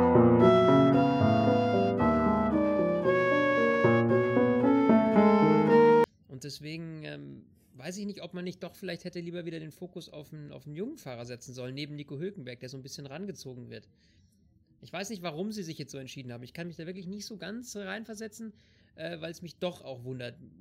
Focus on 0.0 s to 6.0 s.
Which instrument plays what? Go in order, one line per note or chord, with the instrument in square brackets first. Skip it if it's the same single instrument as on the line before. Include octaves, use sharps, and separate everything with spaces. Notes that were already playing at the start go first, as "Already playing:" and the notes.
Already playing: [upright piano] F2 B3
A#2
[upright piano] F#3 [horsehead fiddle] E5
[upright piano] C#3
[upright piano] B3 [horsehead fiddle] F5
[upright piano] A2
B3
G3
[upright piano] D#2 [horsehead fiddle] E5
[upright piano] G#3
[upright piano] D#4 [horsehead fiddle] D5
[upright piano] F3
[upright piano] B2 [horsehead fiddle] C#5
[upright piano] D4
A#3
A#2
[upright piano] B2 [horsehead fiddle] C#5
[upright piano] B3
[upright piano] C#4 [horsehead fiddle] A4
[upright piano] A3
[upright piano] G#3 [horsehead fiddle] A4
[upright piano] D#3
[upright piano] A#3 [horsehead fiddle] A#4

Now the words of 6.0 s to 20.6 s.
Und deswegen ähm, weiß ich nicht, ob man nicht doch vielleicht hätte lieber wieder den Fokus auf einen, auf einen jungen Fahrer setzen sollen, neben Nico Hülkenberg, der so ein bisschen rangezogen wird. Ich weiß nicht, warum sie sich jetzt so entschieden haben. Ich kann mich da wirklich nicht so ganz reinversetzen, äh, weil es mich doch auch wundert.